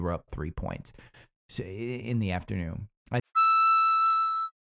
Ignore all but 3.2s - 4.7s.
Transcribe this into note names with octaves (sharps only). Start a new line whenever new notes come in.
E6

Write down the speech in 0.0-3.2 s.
were up three points in the afternoon. I